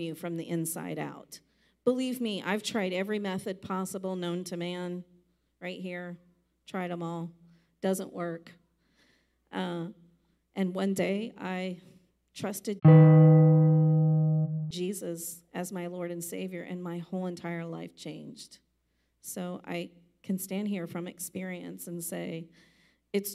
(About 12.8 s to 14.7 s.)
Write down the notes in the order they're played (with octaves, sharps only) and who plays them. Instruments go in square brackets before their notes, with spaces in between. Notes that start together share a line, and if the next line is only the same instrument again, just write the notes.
[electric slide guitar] D#3 B4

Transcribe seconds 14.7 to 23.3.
Jesus as my Lord and Savior, and my whole entire life changed. So I can stand here from experience and say, it's